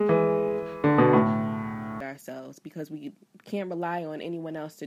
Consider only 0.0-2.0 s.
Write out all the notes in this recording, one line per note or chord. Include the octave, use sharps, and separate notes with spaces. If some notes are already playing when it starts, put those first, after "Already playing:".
Already playing: G#3
E3
D3
B2
A2